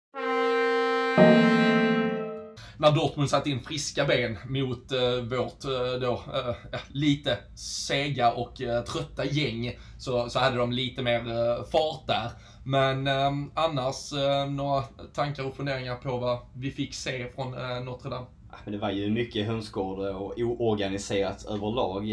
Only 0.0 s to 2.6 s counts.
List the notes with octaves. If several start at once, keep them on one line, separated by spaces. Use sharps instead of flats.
C4 A#4
E3 F#3 A3 A#3 D#5 E5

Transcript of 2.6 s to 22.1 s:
när Dortmund satte in friska ben mot eh, vårt eh, då eh, lite sega och eh, trötta gäng så, så hade de lite mer eh, fart där. Men eh, annars, eh, några tankar och funderingar på vad vi fick se från eh, Notre Dame? Men det var ju mycket hönsgård och oorganiserat överlag.